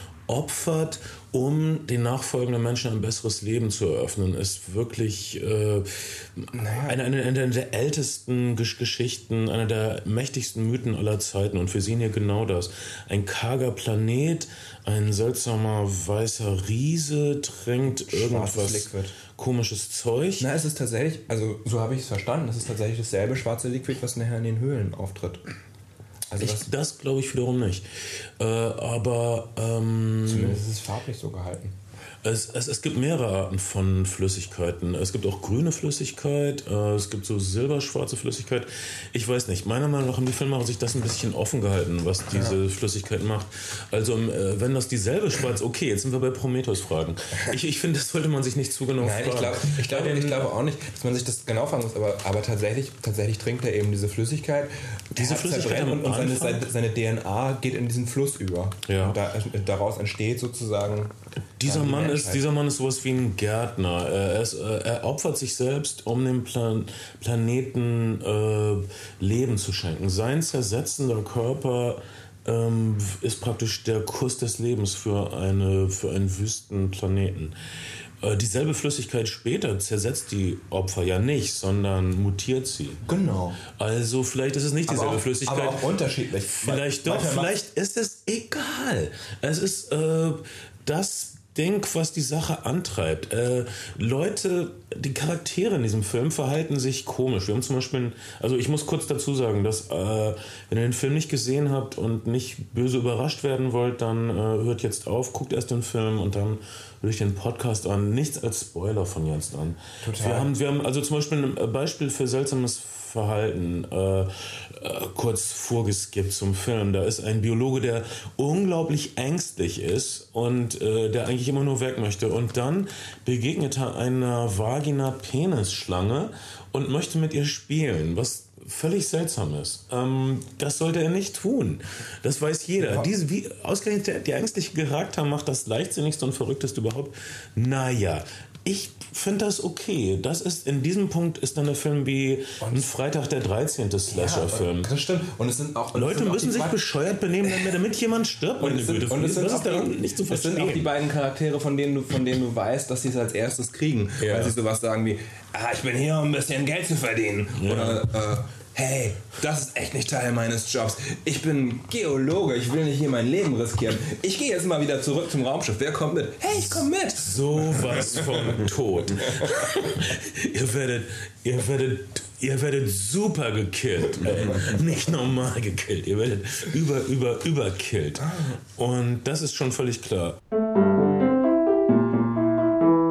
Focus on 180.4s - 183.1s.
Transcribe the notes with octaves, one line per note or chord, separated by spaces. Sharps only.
A3
G2
D3
C4
E4
G4
A#2
A#2
E4
E4
E3